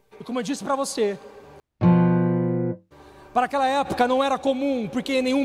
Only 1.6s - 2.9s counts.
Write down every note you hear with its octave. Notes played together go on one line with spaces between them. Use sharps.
B2 F3 B4